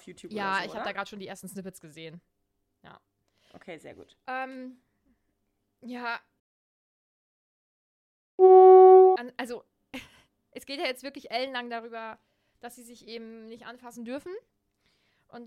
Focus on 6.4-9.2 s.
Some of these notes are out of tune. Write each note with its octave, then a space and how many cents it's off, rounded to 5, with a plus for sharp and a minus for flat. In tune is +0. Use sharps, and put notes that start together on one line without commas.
F#4 +20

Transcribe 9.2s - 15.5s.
also es geht ja jetzt wirklich ellenlang darüber, dass sie sich eben nicht anfassen dürfen. Und